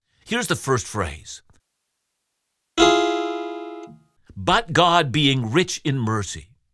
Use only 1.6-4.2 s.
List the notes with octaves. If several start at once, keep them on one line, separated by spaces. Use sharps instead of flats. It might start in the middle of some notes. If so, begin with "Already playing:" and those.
E4 F4 G#4